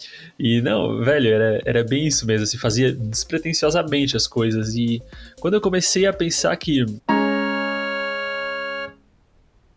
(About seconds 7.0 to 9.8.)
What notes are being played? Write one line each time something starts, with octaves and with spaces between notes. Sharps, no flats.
G#3 C#4 C#5 A#5 F6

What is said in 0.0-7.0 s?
E não, velho, era, era bem isso mesmo, assim, fazia despretensiosamente as coisas. E quando eu comecei a pensar que,